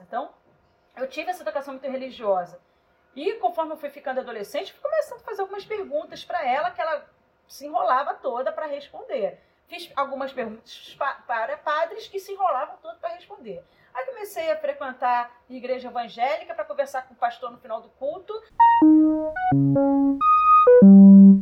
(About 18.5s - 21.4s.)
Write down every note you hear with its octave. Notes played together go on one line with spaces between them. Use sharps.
A#5
D#4
F#5
C#3
C#4
D#6
B4
G3